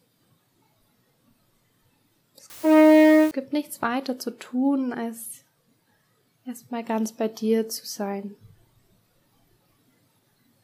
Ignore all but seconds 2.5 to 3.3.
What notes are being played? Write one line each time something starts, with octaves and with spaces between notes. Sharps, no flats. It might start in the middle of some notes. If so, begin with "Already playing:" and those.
D#4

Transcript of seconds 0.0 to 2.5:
Es